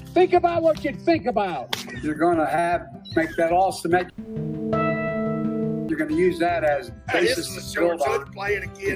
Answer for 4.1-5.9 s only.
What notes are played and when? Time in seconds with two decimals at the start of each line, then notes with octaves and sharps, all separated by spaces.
4.18 A3
4.36 D#3
4.54 A3
4.73 D#3 E5
4.90 D#3
5.08 A3
5.26 D#3
5.45 A3
5.63 D#3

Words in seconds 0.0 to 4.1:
Think about what you think about. You're going to have, make that all cement.